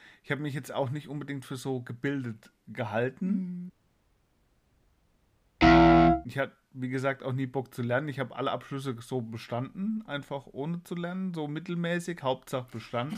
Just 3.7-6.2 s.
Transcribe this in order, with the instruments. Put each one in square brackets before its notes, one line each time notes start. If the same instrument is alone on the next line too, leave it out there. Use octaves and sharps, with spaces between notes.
[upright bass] B1 D#3 [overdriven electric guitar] E2 [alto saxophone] E4 [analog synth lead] F5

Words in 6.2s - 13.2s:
Ich hatte, wie gesagt, auch nie Bock zu lernen. Ich habe alle Abschlüsse so bestanden, einfach ohne zu lernen, so mittelmäßig, Hauptsache bestanden.